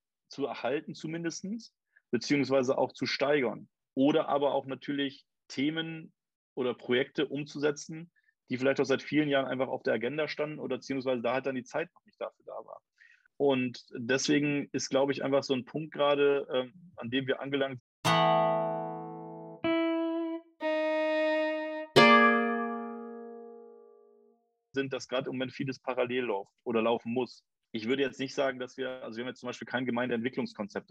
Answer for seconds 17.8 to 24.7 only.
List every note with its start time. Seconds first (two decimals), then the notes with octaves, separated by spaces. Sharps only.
18.05 E3 A3 B3 F#5
19.64 E4
20.61 D#4
21.96 A#3 G#4 D5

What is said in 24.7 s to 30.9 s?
sind, dass gerade im Moment vieles parallel läuft oder laufen muss. Ich würde jetzt nicht sagen, dass wir, also wir haben jetzt zum Beispiel kein Gemeindeentwicklungskonzept